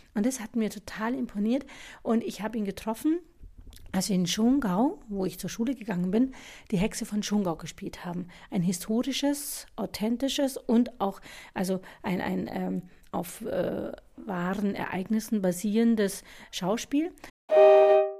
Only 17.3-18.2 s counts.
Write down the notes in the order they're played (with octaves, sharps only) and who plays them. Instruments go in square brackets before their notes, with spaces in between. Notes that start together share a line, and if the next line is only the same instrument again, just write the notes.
[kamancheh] G4 D#5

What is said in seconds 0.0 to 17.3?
Und das hat mir total imponiert und ich habe ihn getroffen als wir in Schongau, wo ich zur Schule gegangen bin, die Hexe von Schongau gespielt haben. Ein historisches, authentisches und auch, also ein, ein ähm, auf äh, wahren Ereignissen basierendes Schauspiel.